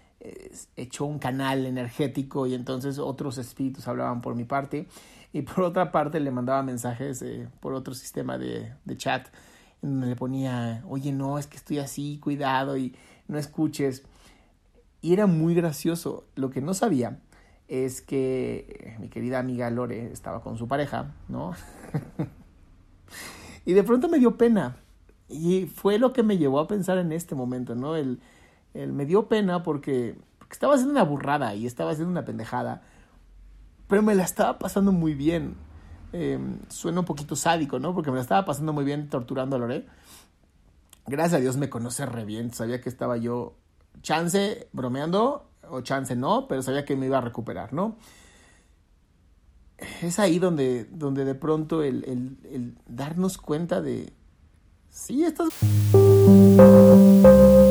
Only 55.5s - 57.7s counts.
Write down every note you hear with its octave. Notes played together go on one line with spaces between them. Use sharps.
G#2
G#2 G4
G3
G3 C5
G3
C#2 C5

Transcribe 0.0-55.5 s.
eh, hecho un canal energético y entonces otros espíritus hablaban por mi parte y por otra parte le mandaba mensajes por otro sistema de, de chat donde le ponía, oye, no, es que estoy así, cuidado y no escuches. Y era muy gracioso. Lo que no sabía es que mi querida amiga Lore estaba con su pareja, ¿no? y de pronto me dio pena. Y fue lo que me llevó a pensar en este momento, ¿no? El, me dio pena porque, porque estaba haciendo una burrada y estaba haciendo una pendejada, pero me la estaba pasando muy bien. Em, suena un poquito sádico, ¿no? Porque me la estaba pasando muy bien torturando a Lore. Gracias a Dios me conoce re bien, sabía que estaba yo chance bromeando o chance no, pero sabía que me iba a recuperar, ¿no? Es ahí donde, donde de pronto el, el darnos cuenta de, sí, estas